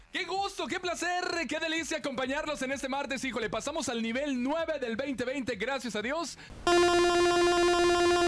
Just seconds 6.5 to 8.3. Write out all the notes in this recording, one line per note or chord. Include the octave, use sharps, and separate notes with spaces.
F4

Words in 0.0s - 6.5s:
¡Qué gusto, qué placer, qué delicia acompañarlos en este martes! Híjole, pasamos al nivel 9 del 2020, gracias a Dios.